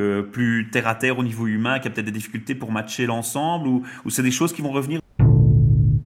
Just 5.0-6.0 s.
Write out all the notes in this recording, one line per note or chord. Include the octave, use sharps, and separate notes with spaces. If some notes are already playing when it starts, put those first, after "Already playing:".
G#1 D2 A#2 D3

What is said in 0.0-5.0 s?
euh, plus terre à terre au niveau humain, qui a peut-être des difficultés pour matcher l'ensemble, ou, ou c'est des choses qui vont revenir